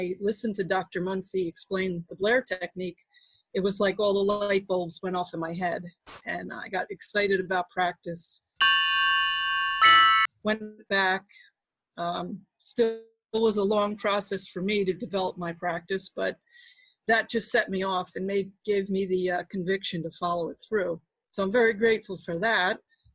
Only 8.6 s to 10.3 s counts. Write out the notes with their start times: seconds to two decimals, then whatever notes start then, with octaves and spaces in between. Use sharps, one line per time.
8.61 C#6 G6 A6 F7 F#7
9.82 E6 A6 B6 C#7 F#7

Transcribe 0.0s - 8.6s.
listened to Dr. Muncie explain the Blair technique, it was like all the light bulbs went off in my head. And I got excited about practice,